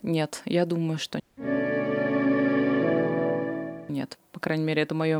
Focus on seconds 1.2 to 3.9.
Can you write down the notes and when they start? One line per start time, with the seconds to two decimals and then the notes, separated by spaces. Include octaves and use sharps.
1.42 B2 D3 A3 C#4 D5
2.81 E3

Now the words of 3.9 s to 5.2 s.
нет. По крайней мере, это мое